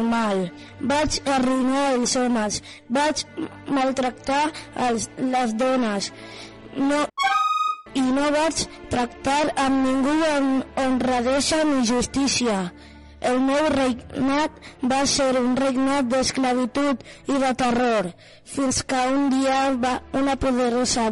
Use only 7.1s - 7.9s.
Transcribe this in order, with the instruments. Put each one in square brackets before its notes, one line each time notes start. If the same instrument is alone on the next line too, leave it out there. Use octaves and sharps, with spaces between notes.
[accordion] C#6
G5
D#6